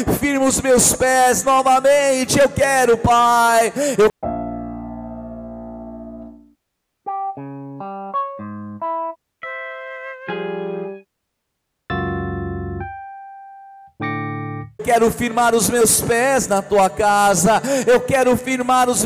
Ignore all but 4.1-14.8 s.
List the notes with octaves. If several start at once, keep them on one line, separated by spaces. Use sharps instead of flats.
A#1 E5 F5
G4
C#3
G3
C#5
G#2
E4
C5 E5
F3 G3 G#4 G#5
C#2 F#2 F4 F#4 E6 A6
G5
A2 D3 G5 D6 A#6 C#7